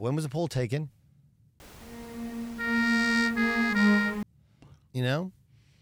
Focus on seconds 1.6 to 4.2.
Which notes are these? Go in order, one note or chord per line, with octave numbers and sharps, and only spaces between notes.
A#3
A#3 A#4
A#3 G#4
G#3 A#4